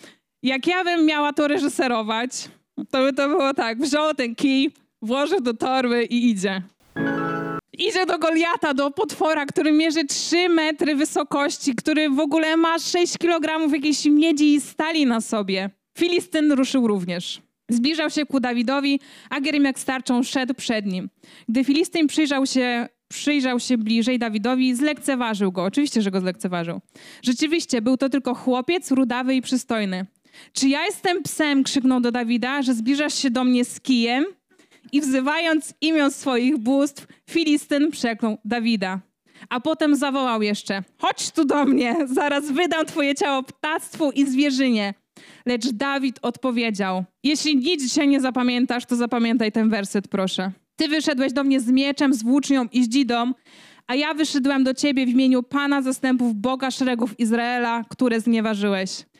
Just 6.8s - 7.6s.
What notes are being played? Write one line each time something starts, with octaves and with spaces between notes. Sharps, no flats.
C#3 E3 A3 C#4 G#6
F#6
E6
F#6